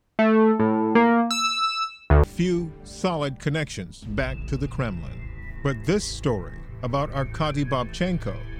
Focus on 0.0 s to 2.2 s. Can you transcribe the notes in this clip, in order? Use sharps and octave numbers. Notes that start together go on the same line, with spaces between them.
A3
A2
A#3
E6
D2